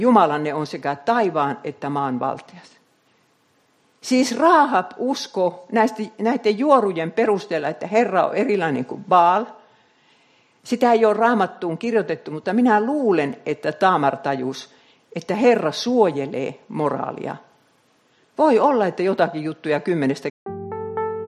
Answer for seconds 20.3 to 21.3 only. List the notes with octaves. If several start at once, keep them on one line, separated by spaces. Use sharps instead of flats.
G2 F3 A3 G4
A4
A4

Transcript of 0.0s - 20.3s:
Jumalanne on sekä taivaan että maan valtias. Siis Raahab usko näistä, näiden juorujen perusteella, että Herra on erilainen kuin Baal. Sitä ei ole raamattuun kirjoitettu, mutta minä luulen, että Taamar tajus, että Herra suojelee moraalia. Voi olla, että jotakin juttuja kymmenestä